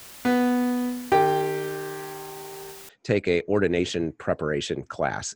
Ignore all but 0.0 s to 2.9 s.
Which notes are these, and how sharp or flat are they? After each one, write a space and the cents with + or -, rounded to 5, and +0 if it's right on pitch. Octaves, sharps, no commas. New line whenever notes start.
B3 +0 B4 +0
D#3 -40 G4 +0 G5 +0